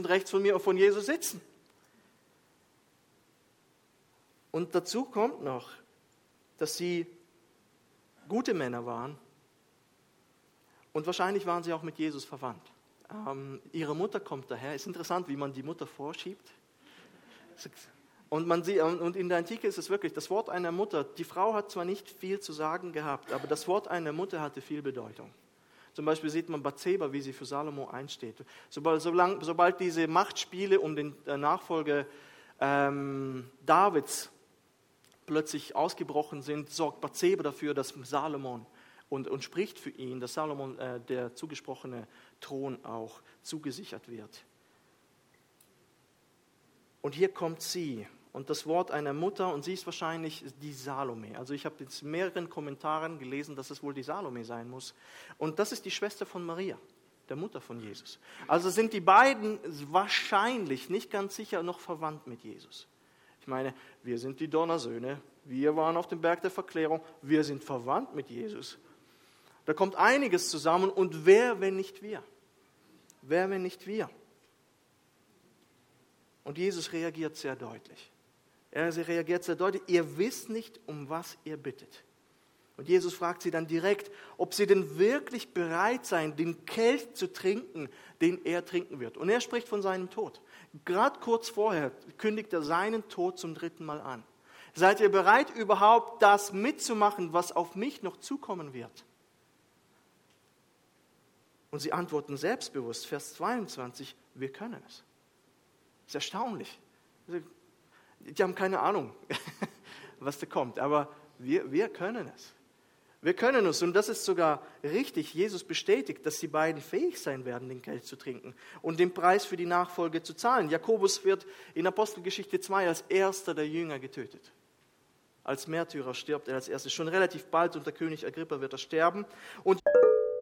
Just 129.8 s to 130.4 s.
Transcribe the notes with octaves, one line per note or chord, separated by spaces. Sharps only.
D5
B4
A4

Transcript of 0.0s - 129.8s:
und rechts von mir, von Jesus sitzen? Und dazu kommt noch, dass sie gute Männer waren und wahrscheinlich waren sie auch mit Jesus verwandt. Ähm, ihre Mutter kommt daher. Es ist interessant, wie man die Mutter vorschiebt. Und, man sieht, und in der Antike ist es wirklich, das Wort einer Mutter, die Frau hat zwar nicht viel zu sagen gehabt, aber das Wort einer Mutter hatte viel Bedeutung. Zum Beispiel sieht man Bathseba, wie sie für Salomo einsteht. Sobald, sobald, sobald diese Machtspiele um den äh, Nachfolger ähm, Davids plötzlich ausgebrochen sind, sorgt Bathseba dafür, dass Salomon und, und spricht für ihn, dass Salomon äh, der zugesprochene Thron auch zugesichert wird. Und hier kommt sie und das Wort einer Mutter und sie ist wahrscheinlich die Salome. Also ich habe jetzt mehreren Kommentaren gelesen, dass es wohl die Salome sein muss. Und das ist die Schwester von Maria, der Mutter von Jesus. Also sind die beiden wahrscheinlich nicht ganz sicher noch verwandt mit Jesus. Ich meine, wir sind die Donnersöhne, wir waren auf dem Berg der Verklärung, wir sind verwandt mit Jesus. Da kommt einiges zusammen und wer, wenn nicht wir? Wer, wenn nicht wir? Und Jesus reagiert sehr deutlich. Er reagiert sehr deutlich, ihr wisst nicht, um was ihr bittet. Und Jesus fragt sie dann direkt, ob sie denn wirklich bereit seien, den Kelch zu trinken, den er trinken wird. Und er spricht von seinem Tod. Gerade kurz vorher kündigt er seinen Tod zum dritten Mal an. Seid ihr bereit, überhaupt das mitzumachen, was auf mich noch zukommen wird? Und sie antworten selbstbewusst, Vers 22, wir können es. Das ist erstaunlich. Die haben keine Ahnung, was da kommt, aber wir, wir können es. Wir können es. Und das ist sogar richtig. Jesus bestätigt, dass die beiden fähig sein werden, den Kelch zu trinken und den Preis für die Nachfolge zu zahlen. Jakobus wird in Apostelgeschichte 2 als erster der Jünger getötet. Als Märtyrer stirbt er als erstes. Schon relativ bald unter König Agrippa wird er sterben. Und